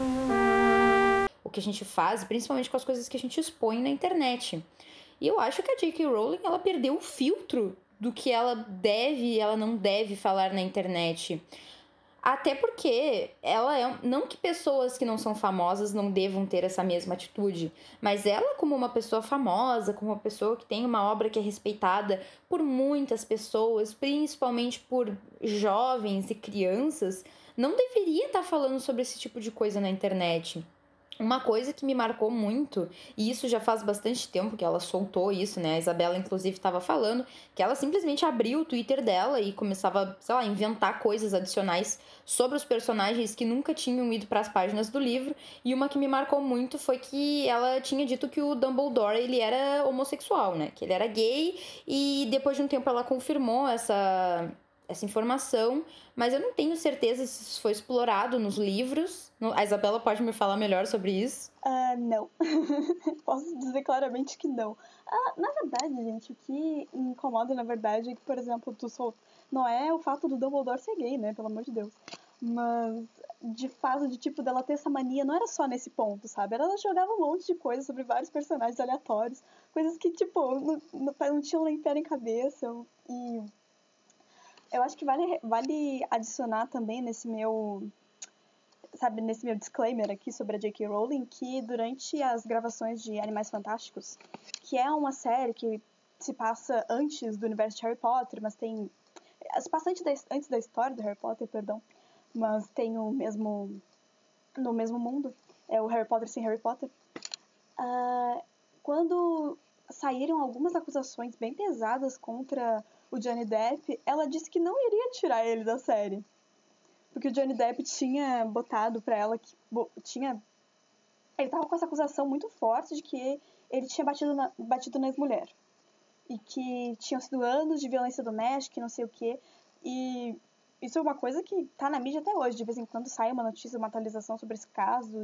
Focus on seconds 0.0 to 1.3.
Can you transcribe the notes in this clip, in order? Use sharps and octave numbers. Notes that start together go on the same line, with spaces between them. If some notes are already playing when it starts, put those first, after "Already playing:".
Already playing: C4
A#3 G4